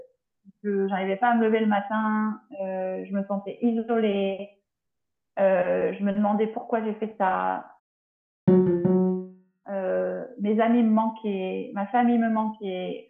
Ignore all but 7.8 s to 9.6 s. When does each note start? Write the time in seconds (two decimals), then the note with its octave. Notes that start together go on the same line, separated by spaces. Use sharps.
8.47 F#3
8.66 F3
8.85 F#3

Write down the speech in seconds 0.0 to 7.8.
Je n'arrivais pas à me lever le matin, euh, je me sentais isolée, euh, je me demandais pourquoi j'ai fait ça.